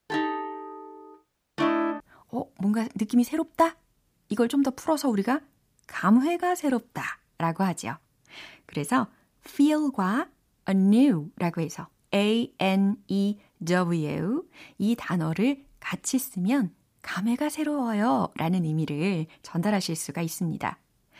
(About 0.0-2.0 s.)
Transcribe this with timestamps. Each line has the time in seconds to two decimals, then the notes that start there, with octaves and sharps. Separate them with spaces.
0.10 D#4 G4 A4
1.58 A3 D4 E4 D#5